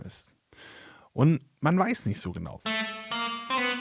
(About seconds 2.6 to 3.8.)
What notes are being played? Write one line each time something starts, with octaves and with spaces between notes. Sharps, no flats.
A3
A#3
C4
B3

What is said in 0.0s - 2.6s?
ist. Und man weiß nicht so genau